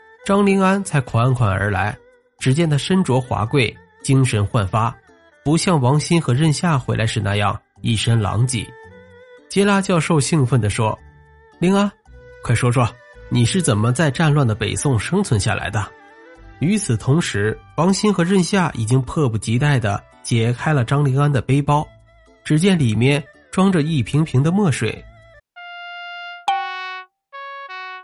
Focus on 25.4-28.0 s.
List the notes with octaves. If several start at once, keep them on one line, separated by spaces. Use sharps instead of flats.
F5
F#4 G5
C#5
F#4